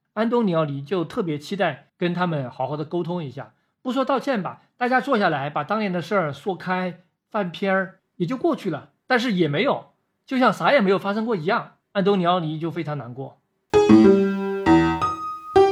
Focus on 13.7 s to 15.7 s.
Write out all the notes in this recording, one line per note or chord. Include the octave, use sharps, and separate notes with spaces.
G#4
A2
G3
E2
D#6
G4